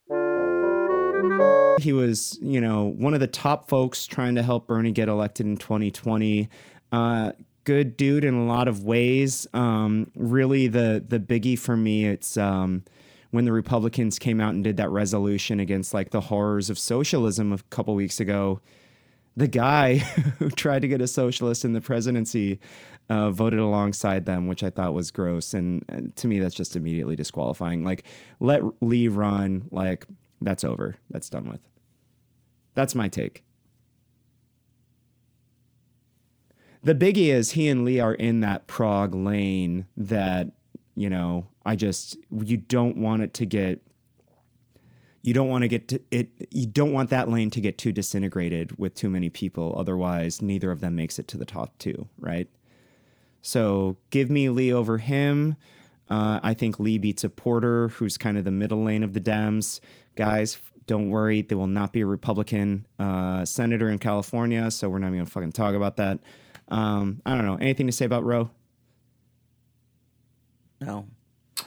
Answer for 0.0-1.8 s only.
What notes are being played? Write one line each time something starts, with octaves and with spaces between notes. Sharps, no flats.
D3 F4
F2
G3
F2 F#4
G3 G4
F#4
G4
D3 C#5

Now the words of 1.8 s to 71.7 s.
He was, you know, one of the top folks trying to help Bernie get elected in 2020. Uh, good dude in a lot of ways. Um, really, the the biggie for me, it's um, when the Republicans came out and did that resolution against like the horrors of socialism a couple weeks ago. The guy who tried to get a socialist in the presidency uh, voted alongside them, which I thought was gross. And uh, to me, that's just immediately disqualifying. Like, let Lee run. Like, that's over. That's done with. That's my take. The biggie is he and Lee are in that prog lane that, you know, I just, you don't want it to get, you don't want to get to it, you don't want that lane to get too disintegrated with too many people. Otherwise, neither of them makes it to the top two, right? So give me Lee over him. Uh, I think Lee beats a Porter, who's kind of the middle lane of the Dems. Guys, don't worry, there will not be a Republican uh, senator in California, so we're not even gonna fucking talk about that. Um, I don't know. Anything to say about Ro? No.